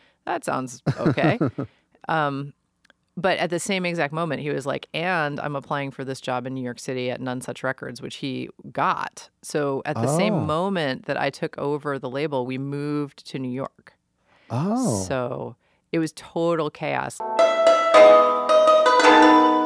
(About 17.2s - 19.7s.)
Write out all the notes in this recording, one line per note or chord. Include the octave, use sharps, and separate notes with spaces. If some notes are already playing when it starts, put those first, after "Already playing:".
Already playing: B2 A3
E5
E5
E3 G#3 B3 D#5
D#5
D#5
B4
B4
D#3 G#3 B3 A4
B4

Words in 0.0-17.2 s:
That sounds okay. um, but at the same exact moment, he was like, and I'm applying for this job in New York City at Nonesuch Records, which he got. So at the Oh. same moment that I took over the label, we moved to New York. Oh. So it was total chaos.